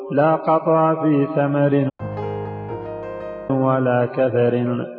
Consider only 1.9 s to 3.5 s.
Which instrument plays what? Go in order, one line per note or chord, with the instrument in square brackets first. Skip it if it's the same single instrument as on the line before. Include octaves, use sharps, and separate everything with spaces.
[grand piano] G#1 G#2 D#3 C5
G#4
A#4
G#4
G#1 G#2 F3 A#4
D#5
C5
D#5